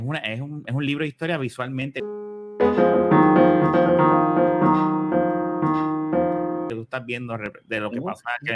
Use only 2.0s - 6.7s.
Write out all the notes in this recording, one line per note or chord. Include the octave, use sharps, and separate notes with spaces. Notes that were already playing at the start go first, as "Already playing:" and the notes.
Already playing: G#3
G#3 B3
F3 G#3
F3
D#3 F#3
F3
D#3
F3
F3
D#3
F3
F3
D#3 F#3
F3
D#3
F3